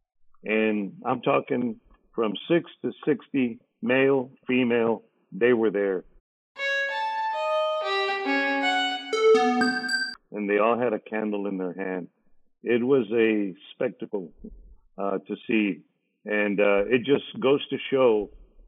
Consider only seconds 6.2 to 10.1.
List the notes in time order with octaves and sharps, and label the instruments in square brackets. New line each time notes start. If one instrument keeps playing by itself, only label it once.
[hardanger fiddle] C#5
A5
D#5
G4
C#4
F#5
[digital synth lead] A4
B3
G6
G6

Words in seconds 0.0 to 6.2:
And I'm talking from six to 60 male, female, they were there